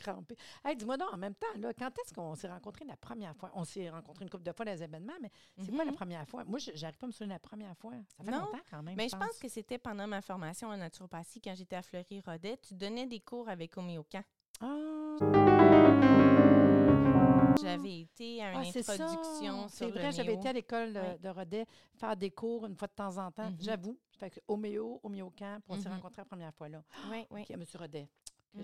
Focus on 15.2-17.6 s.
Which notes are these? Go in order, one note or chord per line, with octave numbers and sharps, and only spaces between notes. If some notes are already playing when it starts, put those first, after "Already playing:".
Already playing: G#2 D#3 G3 G#4
G#2 G4
F#4
D#3 G3 E4
D#4
G#2 C#4
C4
D#3 G3
C#4
G#2 D4
D#3 G3
C#2 C#4
C4
B2 F#3
C4
C#4